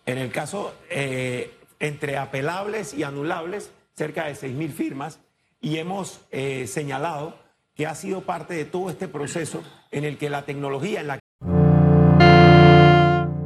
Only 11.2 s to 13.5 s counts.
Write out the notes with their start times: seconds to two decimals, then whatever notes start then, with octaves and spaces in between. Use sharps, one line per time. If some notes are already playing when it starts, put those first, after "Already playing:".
11.45 F2 D3
12.20 F4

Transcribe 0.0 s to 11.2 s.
En el caso, eh, entre apelables y anulables, cerca de 6.000 firmas, y hemos señalado que ha sido parte de todo este proceso en el que la tecnología, en la